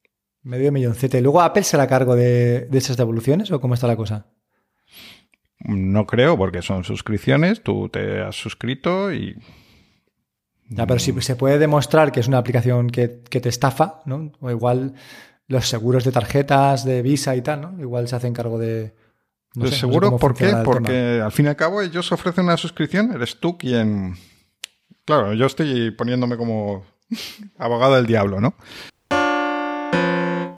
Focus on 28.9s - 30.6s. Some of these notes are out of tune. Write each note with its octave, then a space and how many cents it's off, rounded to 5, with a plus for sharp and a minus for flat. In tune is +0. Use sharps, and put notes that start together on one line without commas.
D4 +0 F4 +35 C#5 +0
F3 +0 C#4 -30 B4 +0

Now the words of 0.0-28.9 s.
Medio milloncete. ¿Y luego Apple se la cargo de, de esas devoluciones o cómo está la cosa? No creo, porque son suscripciones, tú te has suscrito y Ya, pero si se puede demostrar que es una aplicación que, que te estafa, ¿no? O igual los seguros de tarjetas, de Visa y tal, ¿no? Igual se hacen cargo de. No sé, no sé seguro, ¿por qué? tema. Porque al fin y al cabo ellos ofrecen una suscripción, eres tú quien... Claro, yo estoy poniéndome como abogado del diablo, ¿no?